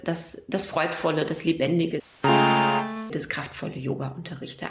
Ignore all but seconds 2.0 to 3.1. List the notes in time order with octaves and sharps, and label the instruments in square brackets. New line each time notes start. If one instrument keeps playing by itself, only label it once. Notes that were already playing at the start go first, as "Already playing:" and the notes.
[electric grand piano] C#3 F4 [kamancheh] G#3 G5 [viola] A3 [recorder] A#5